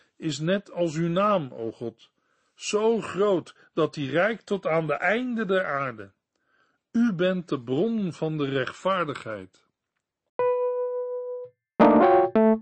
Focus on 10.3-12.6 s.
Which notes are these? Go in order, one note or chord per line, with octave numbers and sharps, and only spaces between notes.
B4
A3 A#3 D4 D#4
F4 F#4 C#5 G5
A3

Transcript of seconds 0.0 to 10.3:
is net als uw naam, o God, zo groot dat die reikt tot aan de einde der aarde. U bent de bron van de rechtvaardigheid.